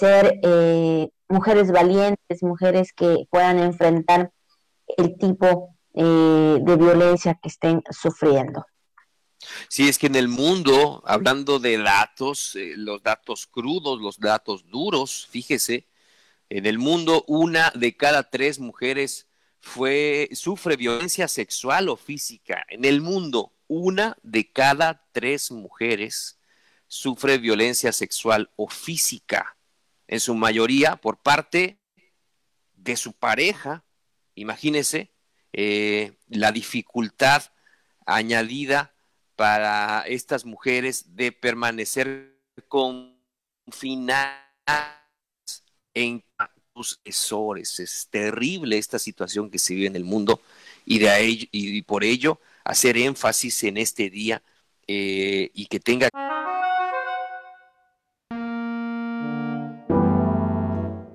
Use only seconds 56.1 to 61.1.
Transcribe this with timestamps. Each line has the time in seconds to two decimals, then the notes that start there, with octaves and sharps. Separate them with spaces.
56.15 C#4
56.29 D#4
56.45 F#4
56.62 F#5
56.79 F#4
56.92 C5
57.05 F#5
58.31 A#3
59.21 D3
59.90 F#2 E3 G3 A3 B3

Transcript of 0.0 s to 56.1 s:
ser eh, mujeres valientes, mujeres que puedan enfrentar el tipo eh, de violencia que estén sufriendo. Sí, es que en el mundo, hablando de datos, los datos crudos, los datos duros, fíjese, en el mundo una de cada tres mujeres fue, sufre violencia sexual o física. En el mundo, una de cada tres mujeres sufre violencia sexual o física, en su mayoría por parte de su pareja. Imagínese eh, la dificultad añadida para estas mujeres de permanecer confinadas en es terrible esta situación que se vive en el mundo y, de y por ello hacer énfasis en este día eh, y que tenga